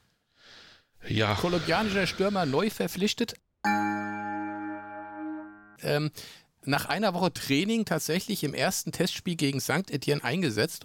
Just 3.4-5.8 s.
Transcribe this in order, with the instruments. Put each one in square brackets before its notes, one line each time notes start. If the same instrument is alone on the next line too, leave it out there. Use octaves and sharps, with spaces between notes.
[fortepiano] G#2 [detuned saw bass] D#4 [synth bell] G#5 A6 D7 [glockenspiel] F6 G6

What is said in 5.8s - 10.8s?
Ähm, nach einer Woche Training tatsächlich im ersten Testspiel gegen St. Etienne eingesetzt.